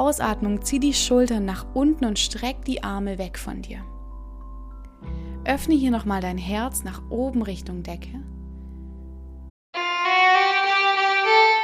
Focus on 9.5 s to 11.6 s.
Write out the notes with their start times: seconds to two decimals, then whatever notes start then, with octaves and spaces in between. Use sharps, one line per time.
9.75 F4
10.05 F#4
10.35 G4
10.65 G4
10.95 G4
11.25 A4